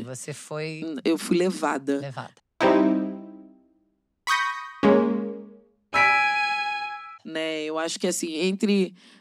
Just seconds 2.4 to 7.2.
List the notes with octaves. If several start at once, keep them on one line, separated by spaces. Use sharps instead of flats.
G3 C4 D#4 E4
B5 C#6 D#6 G6 A#6
G#3 A#3 C#4
G#5 E6 B6 D7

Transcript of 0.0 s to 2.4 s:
Você foi Eu fui levada, levada.